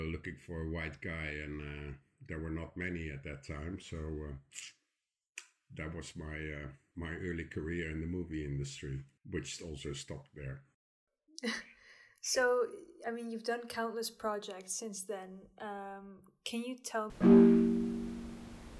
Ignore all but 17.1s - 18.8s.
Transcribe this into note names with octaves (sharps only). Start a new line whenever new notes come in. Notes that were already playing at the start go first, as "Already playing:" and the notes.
F#3 A#3 E4 G4